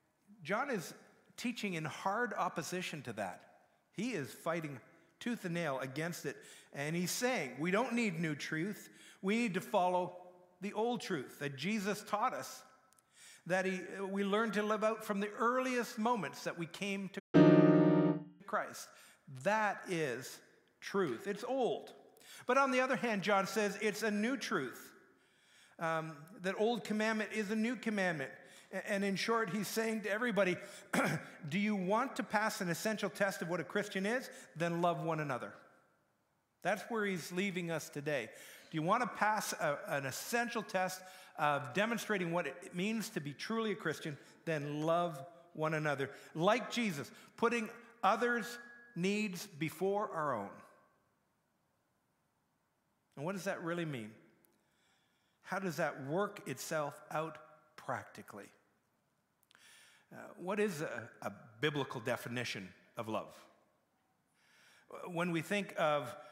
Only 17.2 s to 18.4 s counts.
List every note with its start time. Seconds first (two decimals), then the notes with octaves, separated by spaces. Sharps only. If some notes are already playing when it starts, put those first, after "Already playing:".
17.34 D#3 F3 F#3 D4 D#4